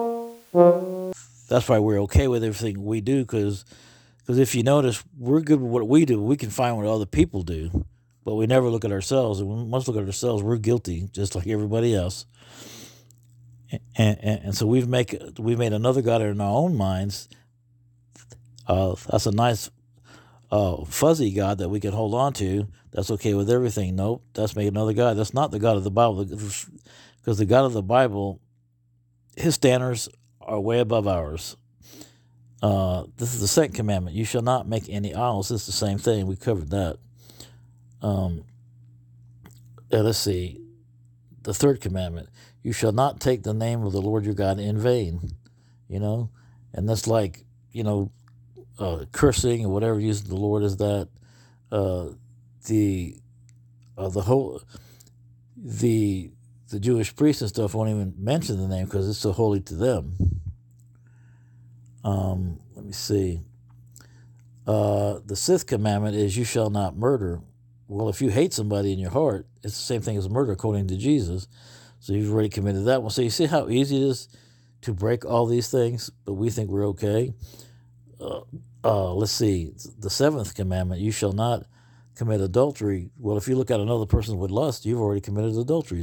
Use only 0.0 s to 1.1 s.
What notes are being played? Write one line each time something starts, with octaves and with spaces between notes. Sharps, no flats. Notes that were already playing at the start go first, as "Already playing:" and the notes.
Already playing: A#3
F3 F#3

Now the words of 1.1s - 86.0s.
that's why we're okay with everything we do. Because because if you notice, we're good with what we do. We can find what other people do, but we never look at ourselves. And we must look at ourselves. We're guilty, just like everybody else. And, and, and so we've make we've made another God in our own minds uh, that's a nice uh, fuzzy God that we can hold on to. That's okay with everything. Nope, that's making another God. That's not the God of the Bible. Because the God of the Bible, his standards are way above ours. Uh, this is the second commandment. You shall not make any idols. It's the same thing. We covered that. Um, let's see. The third commandment. You shall not take the name of the Lord your God in vain. You know? And that's like, you know, uh, cursing or whatever using the Lord is that. Uh, the uh, the whole the the Jewish priests and stuff won't even mention the name because it's so holy to them. Um, let me see. Uh, the sixth commandment is you shall not murder. Well, if you hate somebody in your heart, it's the same thing as murder according to Jesus. So you've already committed that one. So you see how easy it is to break all these things, but we think we're okay uh, uh, let's see, the seventh commandment, you shall not commit adultery. Well, if you look at another person with lust, you've already committed adultery.